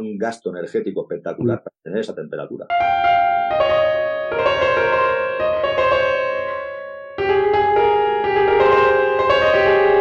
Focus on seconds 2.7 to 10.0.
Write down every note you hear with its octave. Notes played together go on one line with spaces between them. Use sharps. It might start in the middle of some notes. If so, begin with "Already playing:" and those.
Already playing: F5
G5
F5
D#5
C#5
D#5
A#4
C5
C#5
C5
A#4
C5
D#5
C#5
C5
C#5
G4
G#4
G#4
A#4
G4
G#4
A#4
C5
C5
C5
C#5
D#5
G4
G#4